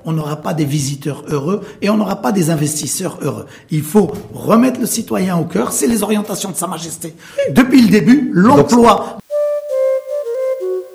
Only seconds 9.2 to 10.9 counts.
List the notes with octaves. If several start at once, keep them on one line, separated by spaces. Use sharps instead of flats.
D5
C5
D5
A#4
C5
F#4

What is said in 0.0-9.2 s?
on n'aura pas des visiteurs heureux et on n'aura pas des investisseurs heureux. Il faut remettre le citoyen au cœur, c'est les orientations de Sa Majesté. Depuis le début, l'emploi